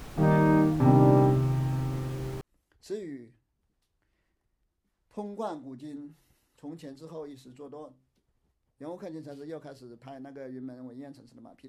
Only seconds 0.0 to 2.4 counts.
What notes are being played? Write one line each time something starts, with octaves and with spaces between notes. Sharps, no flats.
D#3 G3 A#3 D#4
C3 D#3 G3 D4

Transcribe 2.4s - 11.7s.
此语通贯古今，从前之后一时作断。圆悟克勤禅师又开始拍那个云门文彦禅师的马屁。